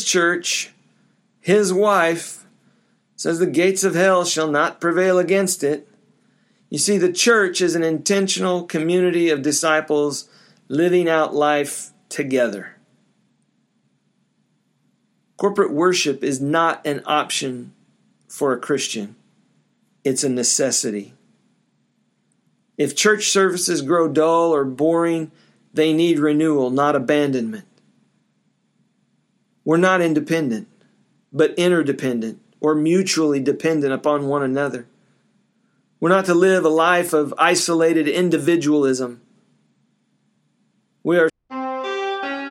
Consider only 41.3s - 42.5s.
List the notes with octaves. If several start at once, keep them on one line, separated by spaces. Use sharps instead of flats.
C4
G4
C#4